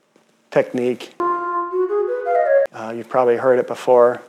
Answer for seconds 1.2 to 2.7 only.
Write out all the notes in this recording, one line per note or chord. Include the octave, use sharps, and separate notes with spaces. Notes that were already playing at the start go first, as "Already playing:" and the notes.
Already playing: F4
F#4
G#4
B4
F5
D#5
C#5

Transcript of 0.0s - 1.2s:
technique.